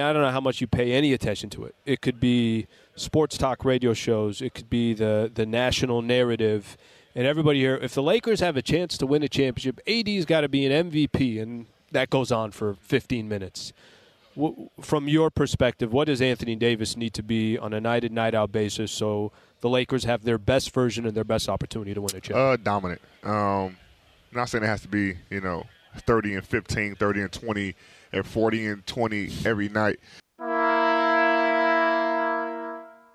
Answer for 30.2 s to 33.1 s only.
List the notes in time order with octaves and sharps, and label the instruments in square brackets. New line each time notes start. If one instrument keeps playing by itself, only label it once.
[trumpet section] A#3 E4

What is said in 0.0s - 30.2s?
I don't know how much you pay any attention to it. It could be sports talk radio shows. It could be the the national narrative, and everybody here. If the Lakers have a chance to win a championship, AD's got to be an MVP, and that goes on for 15 minutes. W- From your perspective, what does Anthony Davis need to be on a night in night out basis so the Lakers have their best version and their best opportunity to win a championship? Uh, dominant. Um, not saying it has to be, you know, 30 and 15, 30 and 20, and 40 and 20 every night,